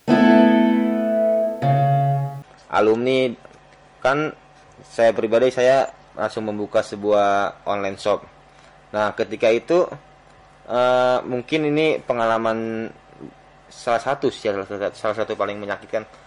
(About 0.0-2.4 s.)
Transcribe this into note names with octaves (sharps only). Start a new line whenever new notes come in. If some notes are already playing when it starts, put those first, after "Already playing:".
A3 B3 E4 A4
C#3